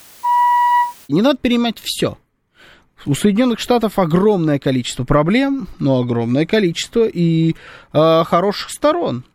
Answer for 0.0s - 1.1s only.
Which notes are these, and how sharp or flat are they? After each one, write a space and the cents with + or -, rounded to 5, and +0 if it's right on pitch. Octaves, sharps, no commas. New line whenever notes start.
B5 -30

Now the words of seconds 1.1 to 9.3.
Не надо перенимать все. У Соединенных Штатов огромное количество проблем, но огромное количество и э, хороших сторон.